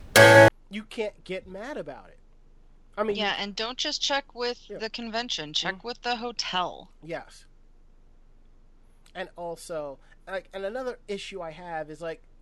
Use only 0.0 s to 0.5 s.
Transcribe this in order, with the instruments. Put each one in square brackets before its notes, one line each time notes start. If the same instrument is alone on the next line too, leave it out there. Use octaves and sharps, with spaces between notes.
[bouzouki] A2 E3 C#4 [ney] B4